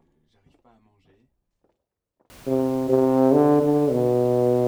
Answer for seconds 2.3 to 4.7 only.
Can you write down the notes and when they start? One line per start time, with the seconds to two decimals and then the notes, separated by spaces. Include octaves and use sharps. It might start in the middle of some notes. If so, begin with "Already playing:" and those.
2.47 C3
2.90 C3
3.34 D3
3.62 D3
3.91 B2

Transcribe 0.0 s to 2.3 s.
J'arrive pas à manger.